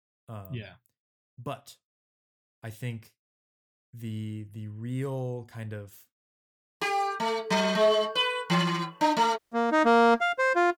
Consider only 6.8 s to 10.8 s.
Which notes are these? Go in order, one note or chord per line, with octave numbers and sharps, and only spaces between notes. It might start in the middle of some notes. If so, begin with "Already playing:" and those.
G4
A3
F#3
G#3
B4
E3
D4
A3
A#3
D#4
A#3
F5
C5
F4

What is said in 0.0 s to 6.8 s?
Um, yeah. but I think the the real kind of